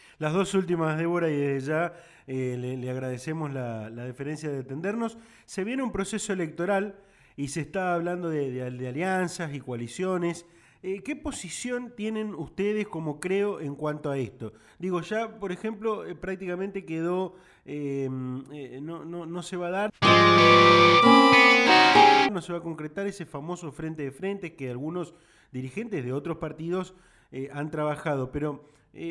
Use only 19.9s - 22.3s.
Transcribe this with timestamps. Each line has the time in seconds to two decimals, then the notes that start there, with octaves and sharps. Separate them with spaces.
20.02 G#2 F3 G3 G#3 D6
20.38 G4 B4 C#5
21.02 A#3 C4 C#4 B5
21.33 B3
21.66 C#4 D#4 F#4 C5
21.95 G4 G#4